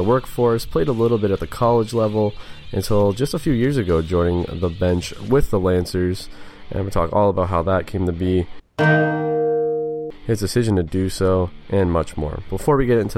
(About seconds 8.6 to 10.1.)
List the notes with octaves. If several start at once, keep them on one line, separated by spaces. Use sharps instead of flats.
D#3 A#3 D#4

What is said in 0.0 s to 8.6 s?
workforce, played a little bit at the college level until just a few years ago joining the bench with the Lancers. And we talk all about how that came to be,